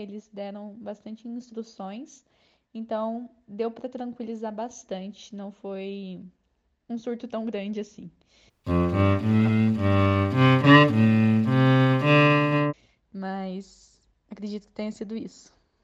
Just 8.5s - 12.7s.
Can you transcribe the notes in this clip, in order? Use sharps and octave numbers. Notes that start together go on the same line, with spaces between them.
F2
G2
A2
G2
C3
D3
A2
C3
D3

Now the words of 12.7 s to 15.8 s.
Mas Acredito que tenha sido isso.